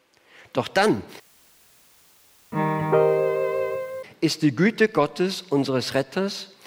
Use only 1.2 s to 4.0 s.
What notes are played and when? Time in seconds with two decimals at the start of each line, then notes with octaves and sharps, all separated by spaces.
2.53 D#3 G3
2.92 G4 A#4 C5 D#5